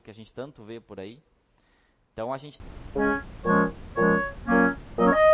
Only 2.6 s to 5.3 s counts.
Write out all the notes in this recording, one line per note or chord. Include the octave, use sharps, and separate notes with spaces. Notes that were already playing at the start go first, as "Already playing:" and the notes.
C#3 G#3 C#4
A#2 F3 G#3 C#4 C#5
A#2 F3 G#3 C#4 C#5
A#2 F#3 A#3 C#4
A#2 F#3 A#3 C#4 D#5
C#5
D#5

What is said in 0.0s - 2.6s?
que a gente tanto vê por aí? Então a gente